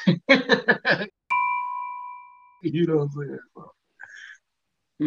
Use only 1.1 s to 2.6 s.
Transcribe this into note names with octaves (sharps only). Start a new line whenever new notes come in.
B5 C6 D7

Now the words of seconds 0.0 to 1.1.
happen.